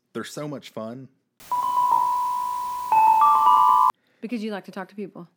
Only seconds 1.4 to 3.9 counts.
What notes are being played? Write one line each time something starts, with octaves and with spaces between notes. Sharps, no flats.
B5
C6
B5
A#5
A5
A#5
D6
C6
B5
C6
C6